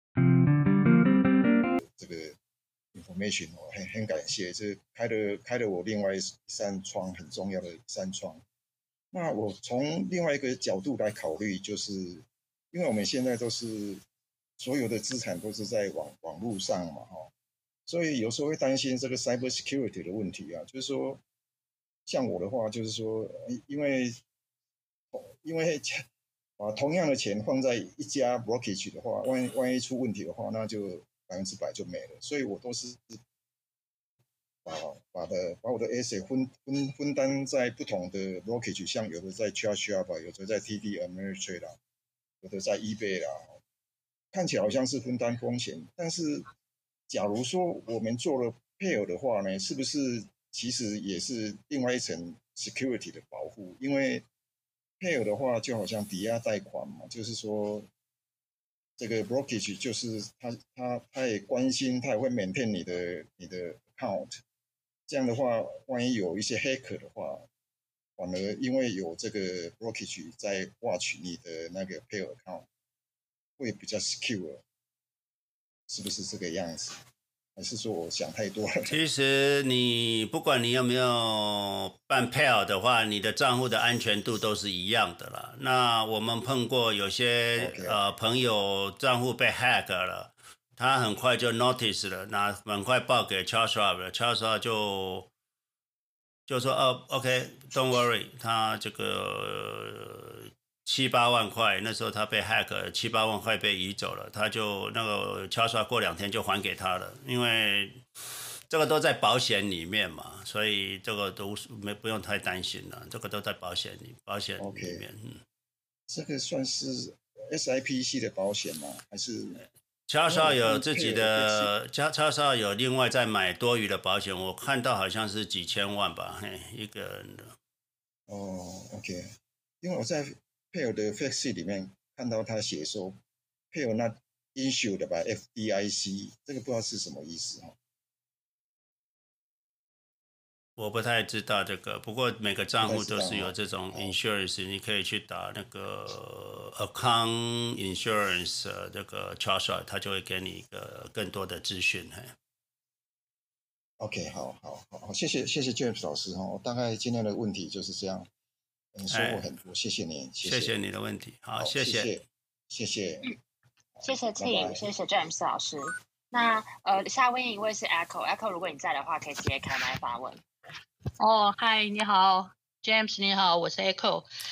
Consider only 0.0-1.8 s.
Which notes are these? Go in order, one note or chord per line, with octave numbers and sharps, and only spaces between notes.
C3 F3
D3
D3 G3
F3 A#3
G3 C4
G3 C4
A#3 D4
C4 F4